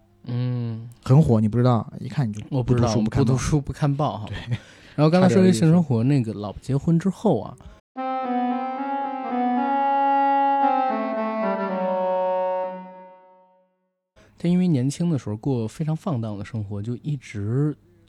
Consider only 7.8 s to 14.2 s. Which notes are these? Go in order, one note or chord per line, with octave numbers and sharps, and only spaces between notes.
C4
B3
C4
C#4
C4
A#3
B3
C#4
C4
A3
A3
G3
G3
F#3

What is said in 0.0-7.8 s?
嗯，很火，你不知道，一看你就我不知道，不读书不看报哈。对。然后刚才说的性生活，那个老婆结婚之后啊，